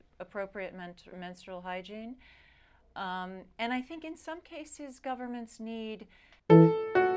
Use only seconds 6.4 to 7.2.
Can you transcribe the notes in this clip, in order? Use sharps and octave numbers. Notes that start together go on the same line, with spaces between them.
E3 A4
F#4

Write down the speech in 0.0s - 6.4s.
appropriate men- menstrual hygiene. Um, and I think in some cases, governments need